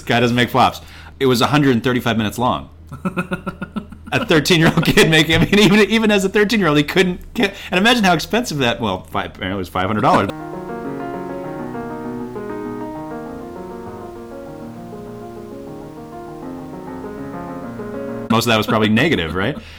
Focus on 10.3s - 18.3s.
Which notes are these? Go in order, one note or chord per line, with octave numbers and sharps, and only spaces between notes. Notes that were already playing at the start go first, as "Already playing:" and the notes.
Already playing: D#3
F4
F#3
A#3
C#3
F4
F#3
C#4
D#3
B2
A#3
D#4
B2
B2
G#3
D#4
B2
D#4
D#3
A#3
F2
F4
F#3
A#3
G#2
F4
A#3
C#4
D#3
A#2
F3
G#3
A#2
F4
G#3
C#4
D#3
D#3
A#3
F4
D#3
F2
D#3
F#3
F2
G#3
C#3
F3
F2
A#2
G#3
C#4
A#2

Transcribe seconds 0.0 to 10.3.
guy doesn't make flops. It was 135 minutes long a 13 year old kid making. I mean, even even as a 13 year old, he couldn't get. And imagine how expensive that. Well, five, apparently it was 500 dollars.